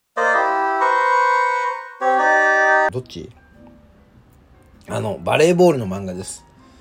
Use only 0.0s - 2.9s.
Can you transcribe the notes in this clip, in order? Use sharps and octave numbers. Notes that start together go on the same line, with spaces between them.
A#3 C5 D5 D#5
E4 G4
B4 C5 A#5 C#6
C4 G4 C#5
D#4 G4 D5